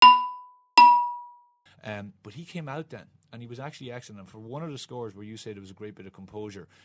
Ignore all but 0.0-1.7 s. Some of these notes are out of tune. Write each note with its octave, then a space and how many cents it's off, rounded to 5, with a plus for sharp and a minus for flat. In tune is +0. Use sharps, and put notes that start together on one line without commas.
B5 +10
B5 -35